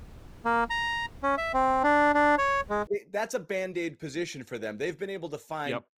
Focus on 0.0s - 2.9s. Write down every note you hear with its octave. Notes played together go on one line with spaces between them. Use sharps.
A#3
A#5
C#4
E5
C4
D4
D4
C#5
G#3